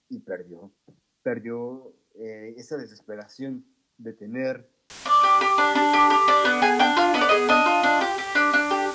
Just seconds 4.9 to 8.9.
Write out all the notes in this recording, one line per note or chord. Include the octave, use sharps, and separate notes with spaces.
D4 D5
G4
G4
D4
D4
G4
G4
D4
B3
G#4 G#5
D4 G5
F4 F5
B3 D#5
D5
G#4 D#5
D4 D#5
F4
D4
G4
G4
D4
D4
G4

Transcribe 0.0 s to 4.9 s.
perdió. Perdió eh, esa desesperación de tener